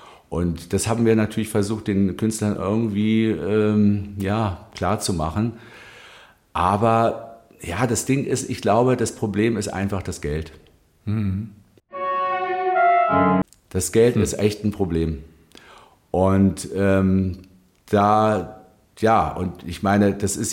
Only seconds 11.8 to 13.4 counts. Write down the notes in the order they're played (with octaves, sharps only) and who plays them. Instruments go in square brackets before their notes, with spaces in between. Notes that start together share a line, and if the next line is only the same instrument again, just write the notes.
[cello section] F#4 [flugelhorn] C#5
[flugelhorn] F#5
[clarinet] E5 [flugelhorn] F5
[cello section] F#2 D3 [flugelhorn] G#3